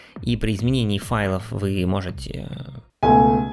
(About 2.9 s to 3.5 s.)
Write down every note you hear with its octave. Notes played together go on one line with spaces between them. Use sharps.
C#2 B2 A3 G#5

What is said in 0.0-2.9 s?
и при изменении файлов вы можете